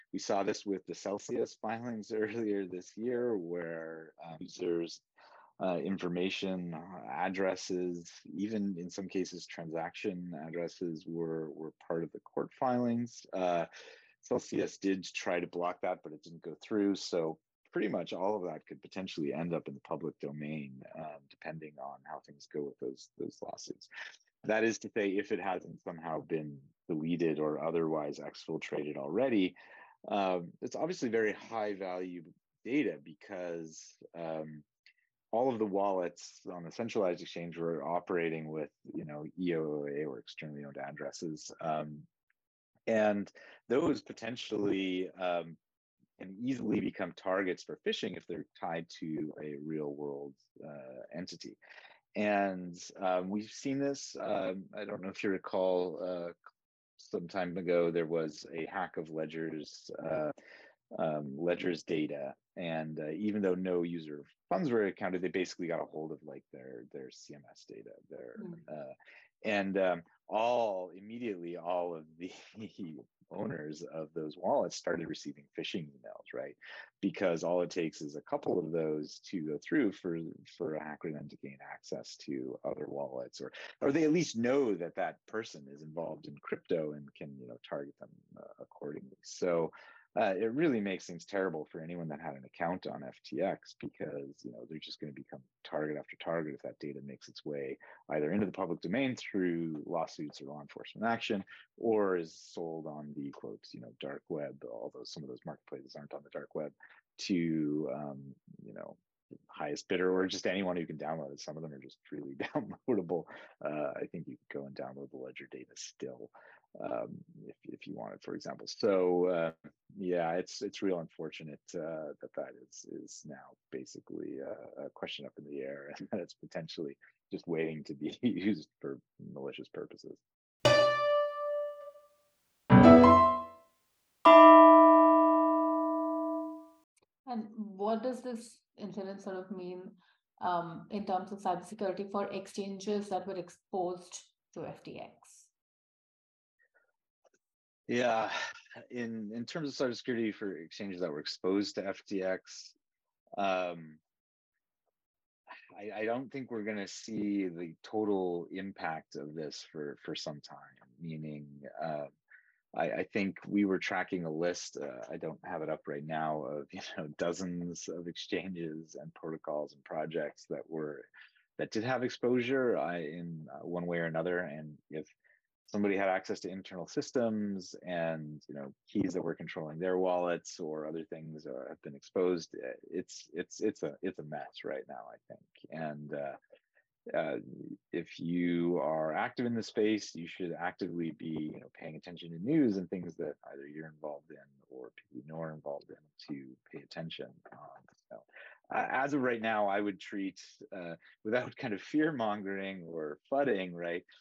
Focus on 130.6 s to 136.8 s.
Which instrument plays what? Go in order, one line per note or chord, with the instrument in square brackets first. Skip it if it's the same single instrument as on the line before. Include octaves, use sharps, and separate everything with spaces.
[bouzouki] D5
[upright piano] G1 C#2
B3 E4 D5 E5
E5 C6
[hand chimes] D#4 E5 B5 D6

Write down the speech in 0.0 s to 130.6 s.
we saw this with the Celsius filings earlier this year, where um, users uh, information, addresses, even in some cases transaction addresses were, were part of the court filings. Uh, Celsius did try to block that, but it didn't go through. So pretty much all of that could potentially end up in the public domain, um, depending on how things go with those, those lawsuits. That is to say, if it hasn't somehow been deleted or otherwise exfiltrated already, um, it's obviously very high value data because um, all of the wallets on the centralized exchange were operating with you know EOA or externally owned addresses, um, and those potentially um, can easily become targets for phishing if they're tied to a real world uh, entity. And um, we've seen this. Um, I don't know if you recall. Uh, some time ago, there was a hack of Ledger's uh, um, Ledger's data, and uh, even though no user funds were accounted, they basically got a hold of like their their CMS data, their mm. uh, and um, all immediately all of the owners of those wallets started receiving phishing emails, right? Because all it takes is a couple of those to go through for for a hacker then to gain access to other wallets, or or they at least know that that person is involved in crypto and can you know target them uh, accordingly. So uh, it really makes things terrible for anyone that had an account on FTX because you know they're just going to become target after target if that data makes its way either into the public domain through lawsuits or law enforcement action, or is sold on the quotes you know dark web. Although some of those marketplaces aren't on the dark web, to um, you know highest bidder or just anyone who can download it. Some of them are just freely downloadable. Uh, I think you could go and download the ledger data still um, if, if you want it, for example. So uh, yeah, it's it's real unfortunate uh, that that is is now basically a, a, question up in the air and that it's potentially just waiting to be used for malicious purposes.